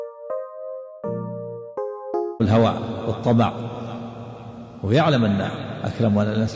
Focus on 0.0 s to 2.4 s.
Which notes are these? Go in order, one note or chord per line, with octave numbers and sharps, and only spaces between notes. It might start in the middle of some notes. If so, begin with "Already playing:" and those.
Already playing: A#4 D5
C5 D#5
A#2 F3 G#3 A#4 D5
G#4 C5
F4 G#4